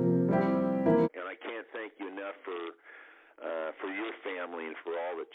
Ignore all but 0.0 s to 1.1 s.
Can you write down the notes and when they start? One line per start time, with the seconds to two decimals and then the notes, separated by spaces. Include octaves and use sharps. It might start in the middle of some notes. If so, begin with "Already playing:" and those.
Already playing: C3 F3 A#3
0.28 G3 C4 E4 G4
0.86 E3 A#3 E4